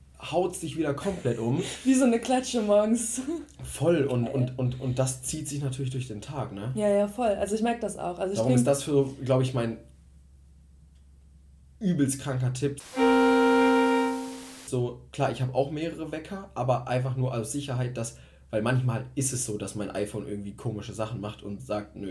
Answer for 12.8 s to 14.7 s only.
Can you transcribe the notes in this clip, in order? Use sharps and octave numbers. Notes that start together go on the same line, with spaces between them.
C4 A#4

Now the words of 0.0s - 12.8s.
haut sich wieder komplett um. Wie so eine Klatsche morgens. Voll und, und, und, und das zieht sich natürlich durch den Tag, ne? Ja, ja, voll. Also ich merke das auch. Also Darum ist das für, glaube ich, mein übelst kranker Tipp.